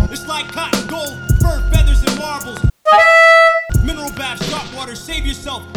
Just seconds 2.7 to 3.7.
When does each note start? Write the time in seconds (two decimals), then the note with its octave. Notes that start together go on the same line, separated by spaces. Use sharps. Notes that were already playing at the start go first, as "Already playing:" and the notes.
2.87 D#5
2.92 G#5
2.98 E5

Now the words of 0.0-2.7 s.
It's like cotton gold, fur, feathers, and marbles.